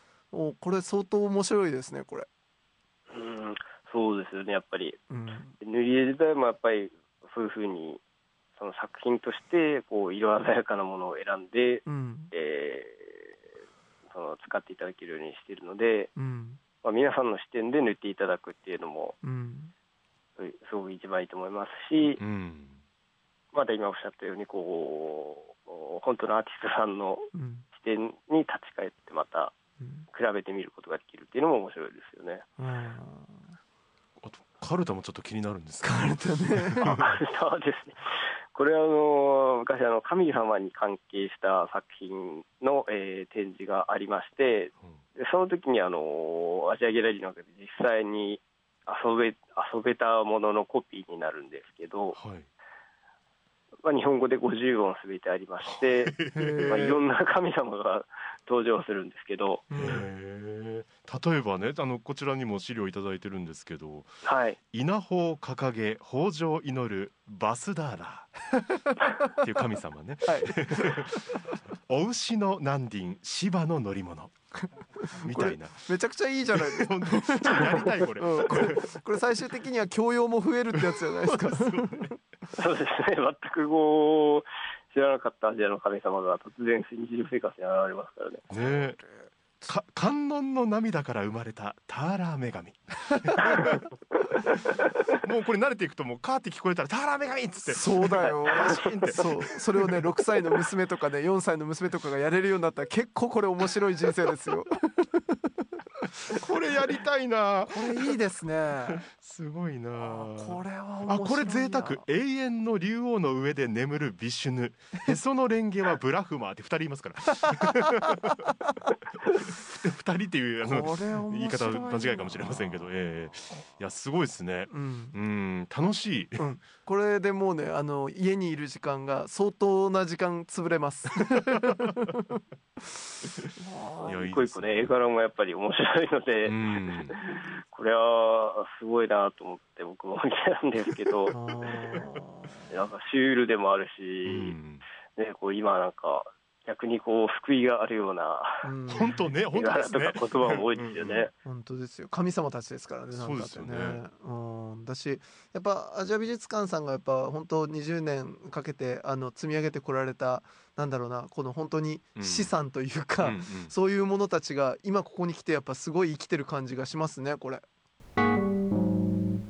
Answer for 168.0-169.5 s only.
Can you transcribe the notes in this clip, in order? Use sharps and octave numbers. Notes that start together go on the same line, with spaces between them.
G#2 A#3 G#4 F#5 C#6 B6
G3
G#2 F#3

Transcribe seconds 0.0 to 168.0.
おこれ相当面白いですねこれ。うん、そうですよね、やっぱり。うん塗り絵自体もやっぱりそういうふうに、その作品としてこう色鮮やかなものを選んで、うんえーその使っていただけるようにしているので、うん。まあ、皆さんの視点で塗っていただくっていうのも、うん。すごく一番いいと思いますし、うん。また今おっしゃったように、こう、本当のアーティストさんのうん。視点に立ち返ってまたうん。比べてみることができるっていうのも面白いですよね。うんあとカルタもちょっと気になるんですけど。カルタね。そうですね。これはあの、昔あの、神様に関係した作品の、えー展示がありまして、でその時にあの、アジアギャラリーの中で実際に遊べ、遊べたもののコピーになるんですけど、はい まあ、日本語で50音すべてありまして、まあ、いろんな神様が登場するんですけど、例えばねあのこちらにも資料いただいてるんですけどはい。稲穂を掲げ豊穣を祈るバスダーラー。っていう神様ね。はい。お牛の南林芝の乗り物。みたいな。めちゃくちゃいいじゃないですか。やりたいこれ、うん、これこれ最終的には教養も増えるってやつじゃないですか。そうですね。全くこう、知らなかったアジアの神様が突然日常生活に現れますからね。ねえか観音の涙から生まれたターラー女神もうこれ慣れていくともうカーって聞こえたらターラー女神っつってそうだよ。そう。それをね、6歳の娘とかね、4歳の娘とかがやれるようになったら結構これ面白い人生ですよ。これやりたいな。これいいですね。すごいな。これは面白いな。あこれ贅沢。永遠の竜王の上で眠るビシュヌ。へそのレンゲはブラフマーって二人いますから。二人っていうあの言い方間違いかもしれませんけど。ええ。いやすごいですね。うん。うん。楽しい。うん。これでもうね、あの、家にいる時間が相当な時間潰れます。いやいい一個一個ね、絵柄もやっぱり面白いので、うん。これはすごいなと思って僕も見てたんですけど、なんかシュールでもあるうし、ん。ね、こう今なんか逆にこう救いがあるようなうん本当ね 絵本当ですね言葉も多いですよね。本当ですよ神様たちですからねなんだってそうですよねうん、だし やっぱアジア美術館さんがやっぱ本当20年かけてあの積み上げてこられた なんだろうなこの本当に資産というか、うんうんそういうものたちが今ここに来てやっぱすごい生きてる感じがしますねこれ。